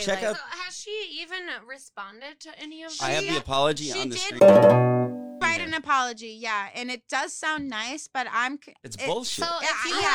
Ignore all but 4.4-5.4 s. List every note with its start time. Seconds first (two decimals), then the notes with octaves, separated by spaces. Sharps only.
4.41 G3
4.48 G2
4.55 B2
4.62 G2
4.70 B2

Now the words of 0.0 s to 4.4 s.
Check like, out- So has she even responded to any of I have she- the apology she on the did screen.